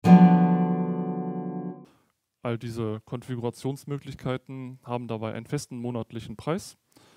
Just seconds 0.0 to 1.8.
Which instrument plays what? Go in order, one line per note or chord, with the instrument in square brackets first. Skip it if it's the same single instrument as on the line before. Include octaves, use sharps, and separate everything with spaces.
[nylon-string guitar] D3 F3 F#3 B3 D4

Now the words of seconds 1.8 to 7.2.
All diese Konfigurationsmöglichkeiten haben dabei einen festen monatlichen Preis.